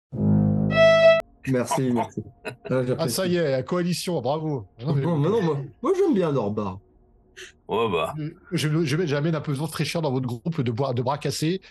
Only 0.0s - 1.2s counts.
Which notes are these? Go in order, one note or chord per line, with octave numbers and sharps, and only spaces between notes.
G#1
E5